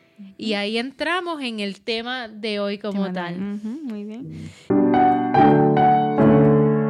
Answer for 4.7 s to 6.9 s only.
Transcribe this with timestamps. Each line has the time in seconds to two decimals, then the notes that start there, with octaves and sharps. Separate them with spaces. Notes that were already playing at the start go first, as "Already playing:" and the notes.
Already playing: B2 G3 D4
4.94 F#5
5.34 D3 F#3 A3 D4 G5
5.77 F#5
6.18 D3 A3 C#4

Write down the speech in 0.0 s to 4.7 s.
Y ahí entramos en el tema de hoy como tal. muy bien.